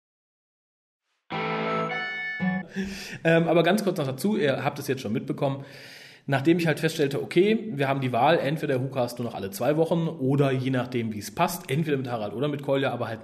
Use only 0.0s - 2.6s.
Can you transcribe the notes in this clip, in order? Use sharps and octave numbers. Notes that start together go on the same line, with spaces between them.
E3 G3 A3 G5 B5
E6
F#5 A6
E3 F#3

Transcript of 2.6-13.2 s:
Ähm, aber ganz kurz noch dazu, ihr habt es jetzt schon mitbekommen. Nachdem ich halt feststellte, okay, wir haben die Wahl, entweder Hukas nur noch alle zwei Wochen oder je nachdem, wie es passt, entweder mit Harald oder mit Kolja, aber halt